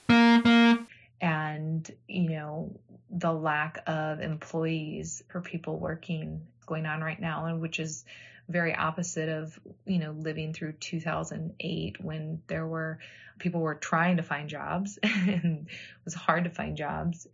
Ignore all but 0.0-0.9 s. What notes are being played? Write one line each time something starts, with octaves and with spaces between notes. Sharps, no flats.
A#3
A#3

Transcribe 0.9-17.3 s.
and you know the lack of employees for people working going on right now and which is very opposite of you know living through 2008 when there were people were trying to find jobs and it was hard to find jobs.